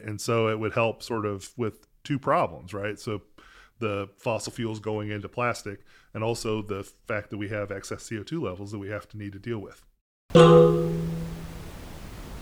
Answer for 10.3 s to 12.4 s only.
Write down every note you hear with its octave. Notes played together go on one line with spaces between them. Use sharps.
E3 F4 G4 G#4